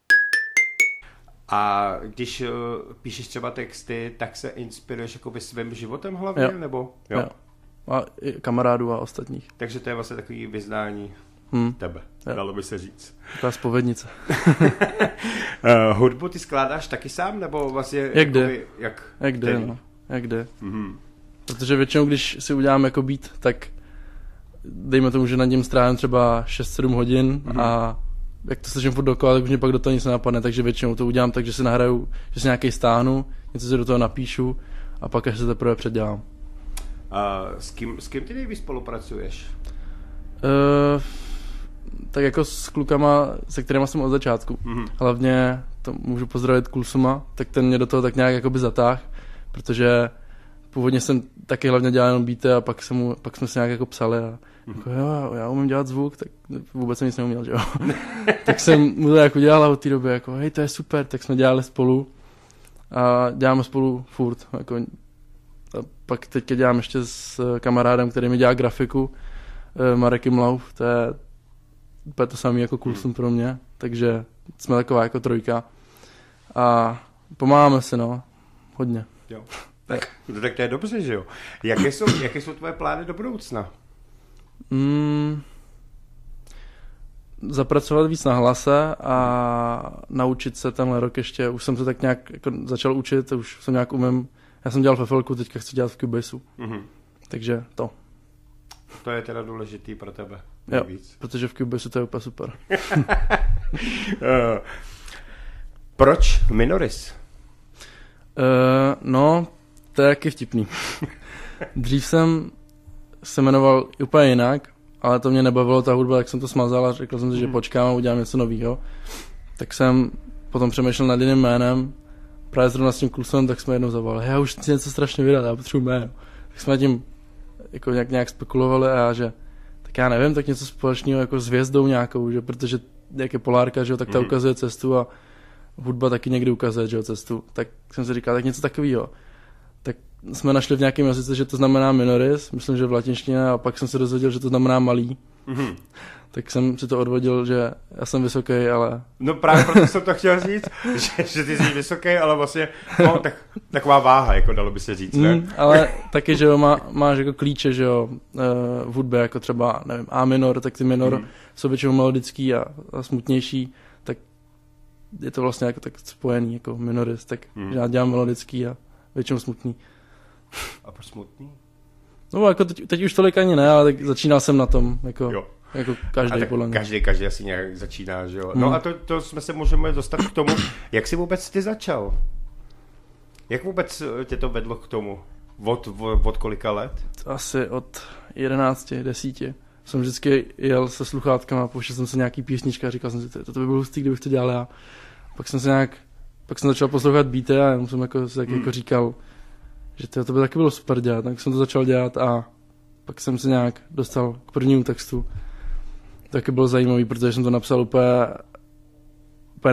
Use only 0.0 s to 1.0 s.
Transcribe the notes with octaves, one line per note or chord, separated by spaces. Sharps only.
G#6
A6
C7
C#7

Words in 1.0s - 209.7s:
A když uh, píšeš třeba texty, tak se inspiruješ jakoby svým životem hlavně, Jo. nebo? Jo. A i kamarádů a ostatních. Takže to je vlastně takový vyznání Hm, tebe, Jo. dalo by se říct. taková spovednice. Uh, hudbu ty skládáš taky sám, nebo vlastně... Jak jde. jakoby, Jak, Jak jde, no. Jak jde. Mhm. Protože většinou, když si udělám jako beat, tak dejme tomu, že nad ním strávím třeba 6-7 hodin Mhm. a jak to slyším furt dokola, tak už mě pak do toho nic nenapadne, takže většinou to udělám tak, že si nahraju, že si nějaký stáhnu, něco si do toho napíšu a pak až se teprve předělám. A s kým, s kým ty nejvíc spolupracuješ? Uh, tak jako s klukama, se kterými jsem od začátku. Mhm. Hlavně to můžu pozdravit Kulsuma, tak ten mě do toho tak nějak jakoby zatáh, protože původně jsem taky hlavně dělal jenom beaty a pak, jsem mu, pak jsme se nějak jako psali a jako, jo, já umím dělat zvuk, tak vůbec jsem nic neuměl, že jo. tak jsem mu to jako dělal a od té doby jako, hej, to je super, tak jsme dělali spolu a děláme spolu furt, jako, a pak teďka dělám ještě s kamarádem, který mi dělá grafiku, eh, Marekem Lauf, to je úplně to samé jako Coulson pro mě, takže jsme taková jako trojka a pomáháme si, no, hodně. Jo. Tak, no, tak to je dobře, že jo. Jaké jsou, jaké jsou tvoje plány do budoucna? Mm, zapracovat víc na hlase a naučit se tenhle rok ještě, už jsem se tak nějak jako začal učit, už jsem nějak umím, já jsem dělal v FLku, teďka chci dělat v Cubaseu, Mhm. takže to, To je teda důležitý pro tebe. Jo. Protože v Cubaseu to je úplně super. Eh, proč Minoris? Uh, no, to je taky vtipný. Dřív jsem se jmenoval úplně jinak, ale to mě nebavilo ta hudba, tak jsem to smazal a řekl jsem si, že Mhm. počkám a udělám něco nového. Tak jsem potom přemýšlel nad jiným jménem, právě zrovna s tím klusem, tak jsme jednou zavolali, já už chci něco strašně vydat, já potřebuji jméno. Tak jsme tím jako nějak, nějak spekulovali a já, že tak já nevím, tak něco společného jako s hvězdou nějakou, že protože jak je polárka, že jo, tak ta Mhm. ukazuje cestu a hudba taky někdy ukazuje, že jo, cestu. Tak jsem si říkal, tak něco takového. Jsme našli v nějakém jazyce, že to znamená minoris, myslím, že v latinštině, a pak jsem se dozvěděl, že to znamená malý. Mhm. Tak jsem si to odvodil, že já jsem vysoký, ale No právě proto jsem to chtěl říct, že, že ty jsi vysoký, ale vlastně no, tak, taková váha, jako dalo by se říct, ne? Mm, ale taky, že jo, má, máš jako klíče, že jo, eh, v hudbě, jako třeba, nevím, A minor, tak ty minor Mhm. jsou většinou melodický a, a smutnější, tak je to vlastně jako tak spojený, jako minoris, tak Mhm. já dělám melodický a většinou smutný. A proč smutný? No jako teď, teď už tolik ani ne, ale tak začínal jsem na tom, jako, Jo. jako každý podle mě. každý, každý asi nějak začíná, že jo? No Hmm. a to, to jsme se můžeme dostat k tomu, jak jsi vůbec ty začal? Jak vůbec eh, tě to vedlo k tomu? Od, od, od kolika let? Asi od 11, 10. Jsem vždycky jel se sluchátkama, pouštěl jsem se nějaký písnička a říkal jsem si, to, to by bylo hustý, kdybych to dělal já. Pak jsem se nějak, pak jsem začal poslouchat beaty a jenom jsem jako, tak Hmm. jako říkal, že to, to by taky bylo super dělat, tak jsem to začal dělat a pak jsem se nějak dostal k prvnímu textu. Taky bylo zajímavý, protože jsem to napsal úplně, úplně